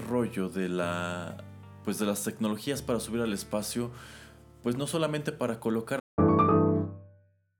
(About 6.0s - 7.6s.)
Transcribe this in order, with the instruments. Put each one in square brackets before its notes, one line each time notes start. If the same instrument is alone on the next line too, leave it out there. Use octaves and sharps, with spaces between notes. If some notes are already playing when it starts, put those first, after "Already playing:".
[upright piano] G2 E3 A3 D6
C#6
D6
G2 E3 A3 D#6